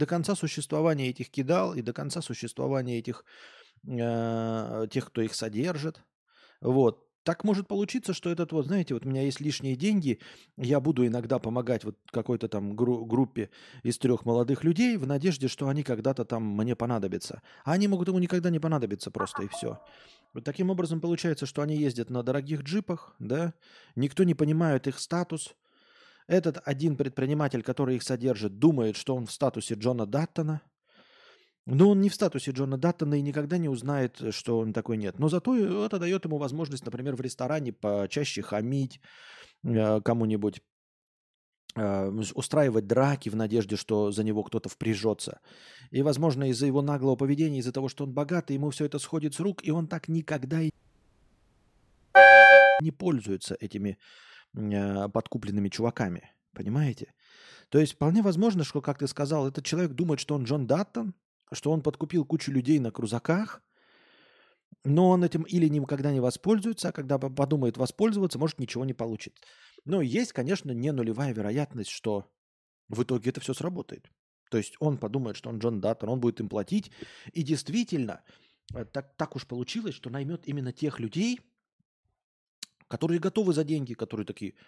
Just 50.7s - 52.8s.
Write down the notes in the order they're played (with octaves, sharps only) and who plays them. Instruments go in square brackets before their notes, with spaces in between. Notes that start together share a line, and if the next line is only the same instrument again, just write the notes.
[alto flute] C#5 [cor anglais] G5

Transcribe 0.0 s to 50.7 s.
до конца существования этих кидал, и до конца существования этих э, тех, кто их содержит. Вот. Так может получиться, что этот вот, знаете, вот у меня есть лишние деньги, я буду иногда помогать вот какой-то там гру- группе из трех молодых людей в надежде, что они когда-то там мне понадобятся. А они могут ему никогда не понадобиться просто и все. Вот таким образом получается, что они ездят на дорогих джипах, да, никто не понимает их статус. Этот один предприниматель, который их содержит, думает, что он в статусе Джона Даттона– но он не в статусе Джона Даттона и никогда не узнает, что он такой нет. Но зато это дает ему возможность, например, в ресторане почаще хамить э, кому-нибудь, э, устраивать драки в надежде, что за него кто-то впряжется. И, возможно, из-за его наглого поведения, из-за того, что он богатый, ему все это сходит с рук, и он так никогда и